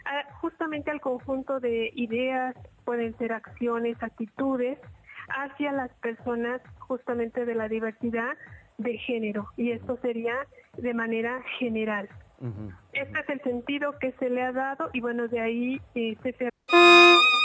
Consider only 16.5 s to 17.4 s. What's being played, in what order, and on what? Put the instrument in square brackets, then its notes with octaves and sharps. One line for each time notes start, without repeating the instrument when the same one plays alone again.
[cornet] F4 [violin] D#6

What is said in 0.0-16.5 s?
justamente al conjunto de ideas, pueden ser acciones, actitudes, hacia las personas justamente de la diversidad de género. Y esto sería de manera general. Este es el sentido que se le ha dado y bueno, de ahí eh, ese